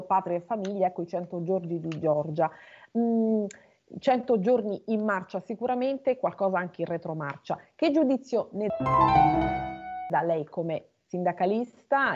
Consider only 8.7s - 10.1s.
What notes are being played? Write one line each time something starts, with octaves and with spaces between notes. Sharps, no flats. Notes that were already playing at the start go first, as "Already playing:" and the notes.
Already playing: E5
C3
C6
B5
C2 A5
G5
D#3 F#5
C2
F#5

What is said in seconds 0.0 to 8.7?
Patria e Famiglia, ecco i 100 giorni di Giorgia. Mm, 100 giorni in marcia sicuramente, qualcosa anche in retromarcia. Che giudizio ne